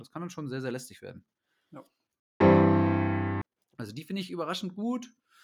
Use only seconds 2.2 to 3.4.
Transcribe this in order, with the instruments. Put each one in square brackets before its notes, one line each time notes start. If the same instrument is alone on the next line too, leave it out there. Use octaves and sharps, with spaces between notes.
[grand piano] G2 E3 G3 C4